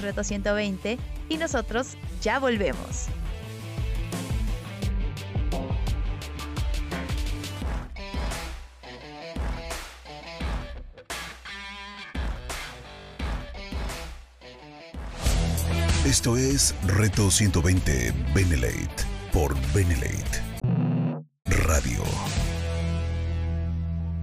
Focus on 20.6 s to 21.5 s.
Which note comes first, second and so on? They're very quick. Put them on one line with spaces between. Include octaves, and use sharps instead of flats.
B2 F3 D#3 B3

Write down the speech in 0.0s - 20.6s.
es Reto 120 y nosotros ya volvemos. Esto es Reto 120 Benelate por Benelate